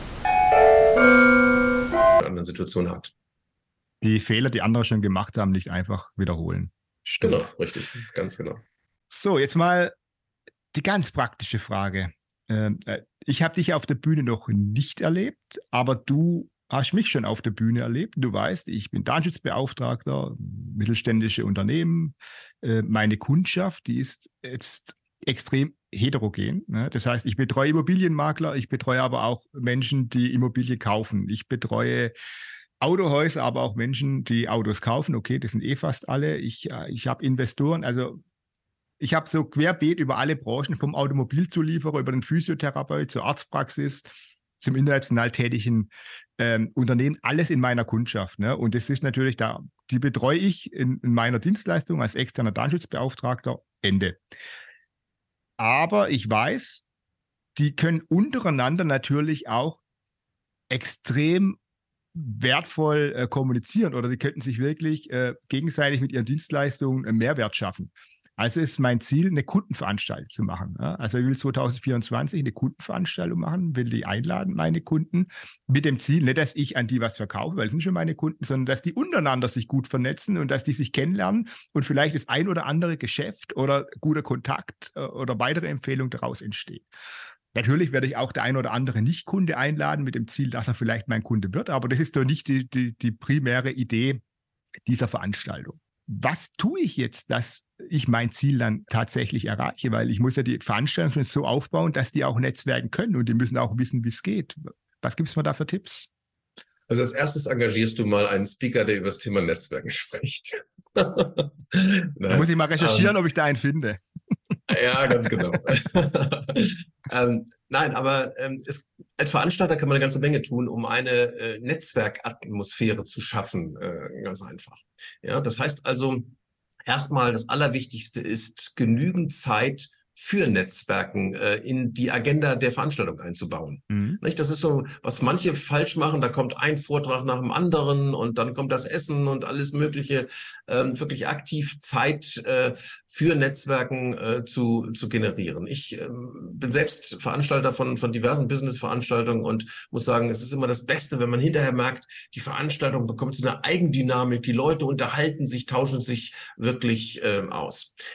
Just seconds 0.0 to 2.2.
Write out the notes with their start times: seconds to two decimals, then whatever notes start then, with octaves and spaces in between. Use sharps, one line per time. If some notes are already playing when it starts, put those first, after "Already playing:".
0.25 F#5 G#5 A6
0.52 A4 D5 E5 F5
0.96 B3 B4 C5 D6 F6 C#7
1.92 F4 E5 G5 C6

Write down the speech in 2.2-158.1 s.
oder anderen Situation hat. Die Fehler, die andere schon gemacht haben, nicht einfach wiederholen. Stimmt. Genau, richtig, ganz genau. So, jetzt mal die ganz praktische Frage. Ähm, äh, ich habe dich auf der Bühne noch nicht erlebt, aber du hast mich schon auf der Bühne erlebt. Du weißt, ich bin Datenschutzbeauftragter, mittelständische Unternehmen. Äh, meine Kundschaft, die ist jetzt extrem heterogen. Ne? Das heißt, ich betreue Immobilienmakler, ich betreue aber auch Menschen, die Immobilie kaufen. Ich betreue Autohäuser, aber auch Menschen, die Autos kaufen. Okay, das sind eh fast alle. Ich, äh, ich habe Investoren, also ich habe so querbeet über alle Branchen, vom Automobilzulieferer über den Physiotherapeut zur Arztpraxis, zum international tätigen ähm, Unternehmen, alles in meiner Kundschaft. Ne? Und das ist natürlich da, die betreue ich in, in meiner Dienstleistung als externer Datenschutzbeauftragter. Ende. Aber ich weiß, die können untereinander natürlich auch extrem wertvoll äh, kommunizieren oder die könnten sich wirklich äh, gegenseitig mit ihren Dienstleistungen einen Mehrwert schaffen. Also ist mein Ziel, eine Kundenveranstaltung zu machen. Also ich will 2024 eine Kundenveranstaltung machen, will die einladen, meine Kunden, mit dem Ziel, nicht, dass ich an die was verkaufe, weil es sind schon meine Kunden, sondern dass die untereinander sich gut vernetzen und dass die sich kennenlernen und vielleicht das ein oder andere Geschäft oder guter Kontakt äh, oder weitere Empfehlung daraus entsteht. Natürlich werde ich auch der ein oder andere Nicht-Kunde einladen mit dem Ziel, dass er vielleicht mein Kunde wird, aber das ist doch nicht die, die, die primäre Idee dieser Veranstaltung was tue ich jetzt, dass ich mein Ziel dann tatsächlich erreiche? Weil ich muss ja die Veranstaltung so aufbauen, dass die auch netzwerken können und die müssen auch wissen, wie es geht. Was gibt's mir da für Tipps? Also als erstes engagierst du mal einen Speaker, der über das Thema Netzwerken spricht. da muss ich mal recherchieren, ähm, ob ich da einen finde. Ja, ganz genau. ähm, nein, aber ähm, es, als Veranstalter kann man eine ganze Menge tun, um eine äh, Netzwerkatmosphäre zu schaffen. Äh, ganz einfach. Ja, das heißt also, erstmal das Allerwichtigste ist genügend Zeit für Netzwerken äh, in die Agenda der Veranstaltung einzubauen. Mhm. Nicht? Das ist so, was manche falsch machen. Da kommt ein Vortrag nach dem anderen und dann kommt das Essen und alles Mögliche. Ähm, wirklich aktiv Zeit äh, für Netzwerken äh, zu, zu generieren. Ich ähm, bin selbst Veranstalter von, von diversen Business-Veranstaltungen und muss sagen, es ist immer das Beste, wenn man hinterher merkt, die Veranstaltung bekommt so eine Eigendynamik, die Leute unterhalten sich, tauschen sich wirklich äh, aus.